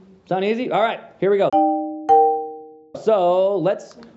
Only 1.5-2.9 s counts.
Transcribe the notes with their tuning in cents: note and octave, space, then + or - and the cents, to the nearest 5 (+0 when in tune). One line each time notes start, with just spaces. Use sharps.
D#4 +0 D5 +30 G5 +0
A#4 +0 G5 +0